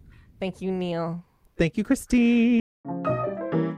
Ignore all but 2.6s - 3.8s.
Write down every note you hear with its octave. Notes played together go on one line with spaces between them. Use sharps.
C#3 F3
B1 D#5 D#6
G3 D5
E4 C5
E3 G3 A#3 C#4